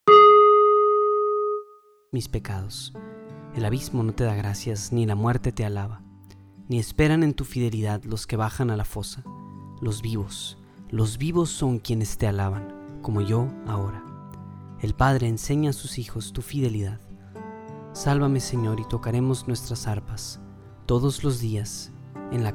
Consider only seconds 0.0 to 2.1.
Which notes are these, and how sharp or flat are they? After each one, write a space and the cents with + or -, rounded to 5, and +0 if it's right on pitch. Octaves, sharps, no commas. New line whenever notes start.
G#4 +10 D#6 +0